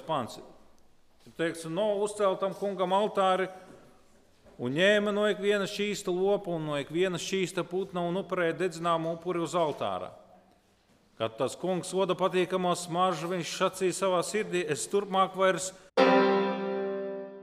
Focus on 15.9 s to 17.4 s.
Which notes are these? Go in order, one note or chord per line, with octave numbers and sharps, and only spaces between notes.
F3 G3 C4 G4 C5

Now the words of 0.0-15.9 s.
pāns. Teikts, no uzceltam kungam altāri un ņēma no ikviena šķīsta lopa un no ikviena šķīsta putna un upurēja dedzināmu upuri uz altāra. Kad tas kungs soda patīkamo smaržu, viņš sacīja savā sirdī: Es turpmāk vairs